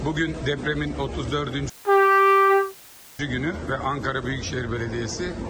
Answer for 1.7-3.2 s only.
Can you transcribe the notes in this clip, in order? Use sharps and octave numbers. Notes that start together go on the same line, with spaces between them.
G4